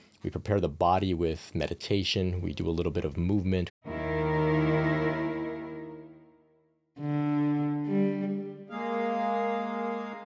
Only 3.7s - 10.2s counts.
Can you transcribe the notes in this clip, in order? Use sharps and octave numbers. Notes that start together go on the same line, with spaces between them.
D#2 D#3 E4 A#4
D3
G3
G#3 A#3 G#4 F5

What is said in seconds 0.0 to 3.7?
We prepare the body with meditation. We do a little bit of movement.